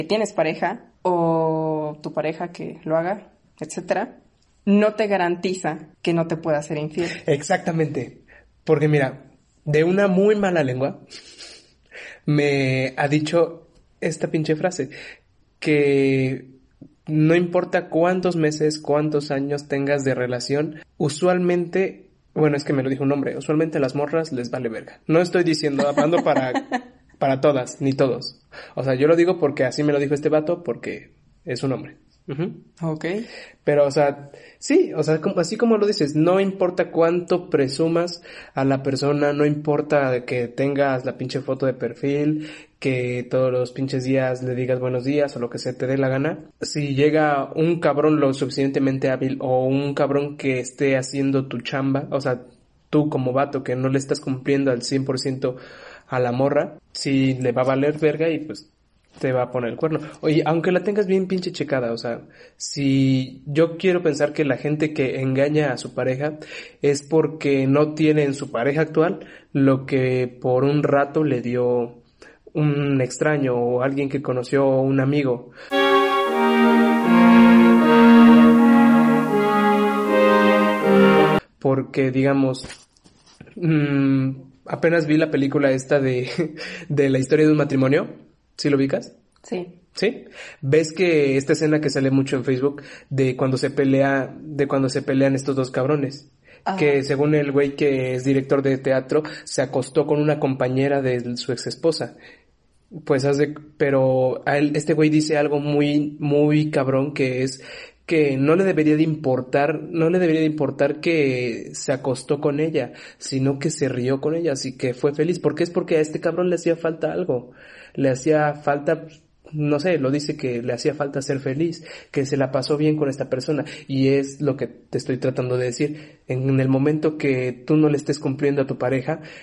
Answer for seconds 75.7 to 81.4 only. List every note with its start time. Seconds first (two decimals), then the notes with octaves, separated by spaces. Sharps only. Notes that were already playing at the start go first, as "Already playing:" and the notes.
Already playing: C#4 G4 C#5
76.28 A#3 D#4 G4 A#4
77.04 F3 A#3 F4 A#4 C#5
77.79 D#3 A#3 D#4 A#4 C#5
78.55 D#3 A#3 C#4
79.30 G#3 C#4 G#4
80.06 G#3 D#4 G4 C5
80.82 D#3 G3 C4 G4 A#4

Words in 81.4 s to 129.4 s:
porque digamos, mm, apenas vi la película esta de, de la historia de un matrimonio, ¿sí lo ubicas? Sí. ¿Sí? ¿Ves que esta escena que sale mucho en Facebook de cuando se pelea, de cuando se pelean estos dos cabrones? Ajá. Que según el güey que es director de teatro, se acostó con una compañera de su ex esposa. Pues hace, pero a él, este güey dice algo muy, muy cabrón que es que no le debería de importar, no le debería de importar que se acostó con ella, sino que se rió con ella, así que fue feliz. ¿Por qué? Es porque a este cabrón le hacía falta algo. Le hacía falta, no sé, lo dice que le hacía falta ser feliz, que se la pasó bien con esta persona. Y es lo que te estoy tratando de decir. En el momento que tú no le estés cumpliendo a tu pareja,